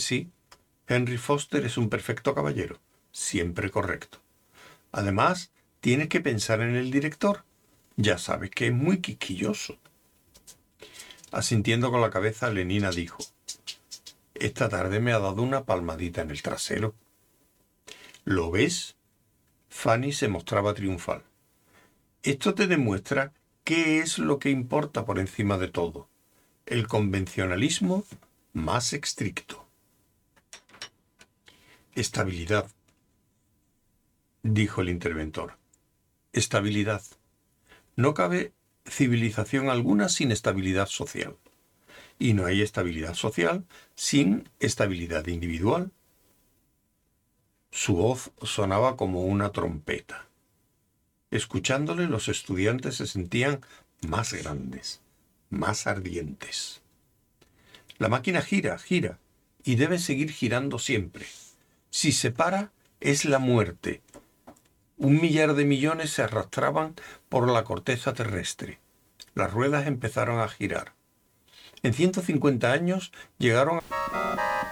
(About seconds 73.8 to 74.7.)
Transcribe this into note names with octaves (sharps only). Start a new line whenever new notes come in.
C#5 D#5 A#5 C#6 E6
F#3 G3 A#3 E5 F5 D#6
C5 D5 D#5 G#5 A#5 B5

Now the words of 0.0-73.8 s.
sí. Henry Foster es un perfecto caballero, siempre correcto. Además, tienes que pensar en el director. Ya sabes que es muy quisquilloso. Asintiendo con la cabeza, Lenina dijo, Esta tarde me ha dado una palmadita en el trasero. ¿Lo ves? Fanny se mostraba triunfal. Esto te demuestra qué es lo que importa por encima de todo. El convencionalismo más estricto. Estabilidad, dijo el interventor. Estabilidad. No cabe civilización alguna sin estabilidad social. Y no hay estabilidad social sin estabilidad individual. Su voz sonaba como una trompeta. Escuchándole los estudiantes se sentían más grandes, más ardientes. La máquina gira, gira, y debe seguir girando siempre. Si se para, es la muerte. Un millar de millones se arrastraban por la corteza terrestre. Las ruedas empezaron a girar. En 150 años llegaron